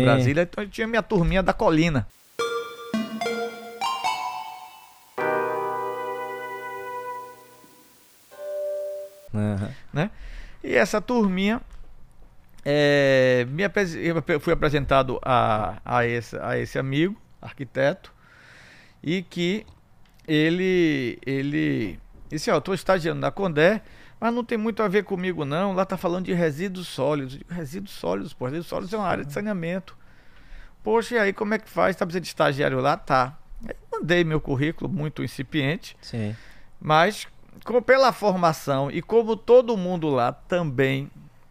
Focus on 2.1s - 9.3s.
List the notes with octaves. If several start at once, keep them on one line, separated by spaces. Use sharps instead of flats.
A#4 D6
A3
A#4 F5
G5 A#5 C6
F#5 A5 B5
B2 D#3 G4 B4 G5
D4 G4 C5 D5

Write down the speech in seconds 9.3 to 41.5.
Aham. E essa turminha, é, me apres- eu fui apresentado a, a, esse, a esse amigo, arquiteto, e que ele, ele disse, ó, eu estou estagiando na Condé, mas não tem muito a ver comigo não, lá tá falando de resíduos sólidos. Digo, resíduos sólidos, pô, resíduos sólidos é uma área de saneamento. Poxa, e aí como é que faz? Tá precisando de estagiário lá? Tá. Aí mandei meu currículo muito incipiente, Sim. mas com, pela formação e como todo mundo lá também